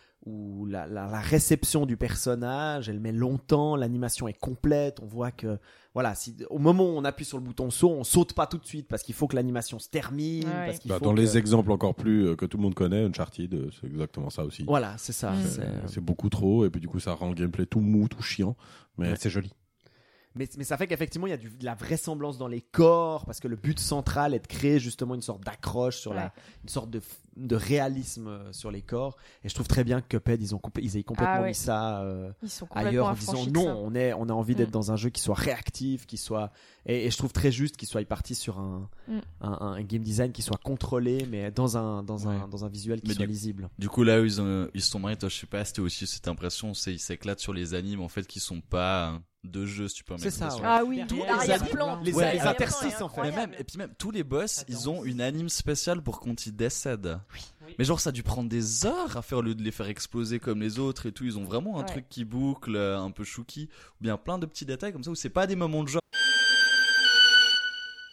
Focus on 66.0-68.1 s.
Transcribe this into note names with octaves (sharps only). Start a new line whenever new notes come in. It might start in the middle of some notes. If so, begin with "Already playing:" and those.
G6
F#6